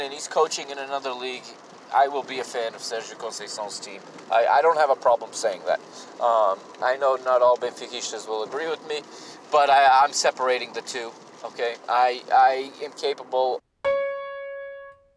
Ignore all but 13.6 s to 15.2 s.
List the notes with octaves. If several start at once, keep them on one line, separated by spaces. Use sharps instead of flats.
C#5